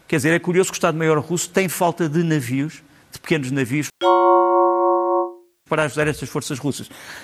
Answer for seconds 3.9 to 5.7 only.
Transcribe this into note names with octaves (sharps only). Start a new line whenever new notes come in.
F4 C#5 F#5 A#5 C6 C#6